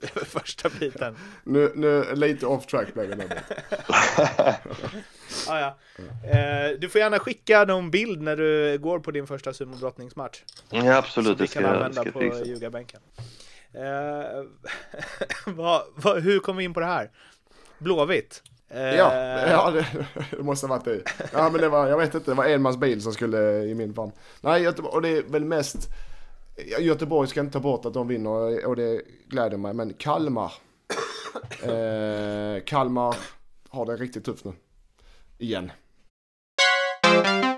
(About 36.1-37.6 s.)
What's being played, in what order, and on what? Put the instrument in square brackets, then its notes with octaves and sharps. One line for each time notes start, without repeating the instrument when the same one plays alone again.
[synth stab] C#5 F#5 C6 F#6 G#6 B6
F3 G#3 C5 D6 E6
G3 F5
C4